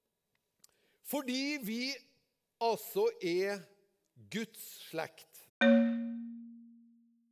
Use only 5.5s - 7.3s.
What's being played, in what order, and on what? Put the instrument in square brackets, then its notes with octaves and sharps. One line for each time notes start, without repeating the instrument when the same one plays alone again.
[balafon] A#3 C#5